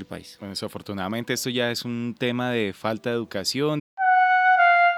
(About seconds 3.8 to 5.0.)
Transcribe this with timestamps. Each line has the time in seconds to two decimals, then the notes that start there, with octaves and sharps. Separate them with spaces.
4.00 F#5
4.58 F5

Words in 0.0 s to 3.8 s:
país. Bueno, desafortunadamente esto ya es un tema de falta de educación,